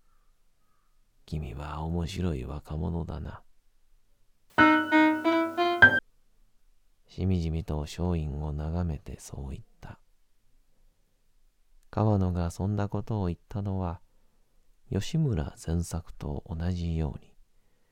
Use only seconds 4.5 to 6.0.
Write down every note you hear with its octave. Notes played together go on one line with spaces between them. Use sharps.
D#4 E6 F#6
D#4
E4
F4
G6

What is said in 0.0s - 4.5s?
君は面白い若者だな。